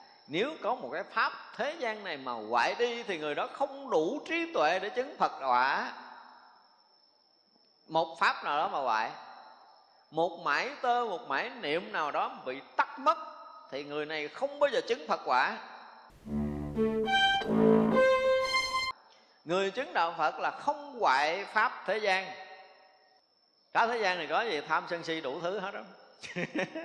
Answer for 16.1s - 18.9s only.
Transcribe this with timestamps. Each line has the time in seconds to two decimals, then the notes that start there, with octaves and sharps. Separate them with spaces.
16.30 D2
16.76 A3
17.07 G5
17.46 A1
17.93 C5
18.43 C6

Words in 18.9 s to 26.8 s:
Người chứng đạo phật là không hoại pháp thế gian. Cả thế gian này có gì tham sân si đủ thứ hết đó